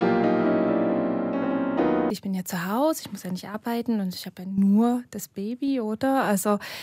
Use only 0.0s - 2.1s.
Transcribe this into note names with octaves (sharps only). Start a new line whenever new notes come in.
B1 A#2 F3 A#3 F4 G4
D#4 F4
E4
C#4 D#4
D4 E4
C4
C#4
C4
C#4
D#2 D#3 F#3 B3 D#4 F4